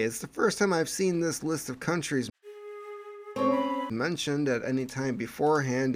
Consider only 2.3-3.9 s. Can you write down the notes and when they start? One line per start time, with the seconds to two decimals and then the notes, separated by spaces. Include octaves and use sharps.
2.44 G#4
3.36 C4 C#4 C#6
3.51 B5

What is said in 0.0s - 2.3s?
it's the first time I've seen this list of countries